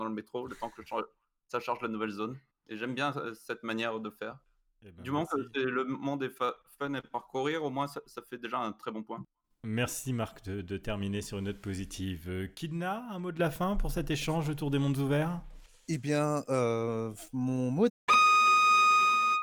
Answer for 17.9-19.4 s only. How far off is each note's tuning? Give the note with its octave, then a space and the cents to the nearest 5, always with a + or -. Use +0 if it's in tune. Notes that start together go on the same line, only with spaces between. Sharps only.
D#6 -5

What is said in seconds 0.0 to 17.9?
dans le métro le temps que ça charge la nouvelle zone. Et j'aime bien euh, cette manière de faire. Eh ben, du moment que le monde est fun à parcourir, au moins ça, fait déjà un très bon point. Merci Marc de, terminer sur une note positive. Euh, Kidna, un mot de la fin pour cet échange autour des mondes ouverts? Eh bien, mon mot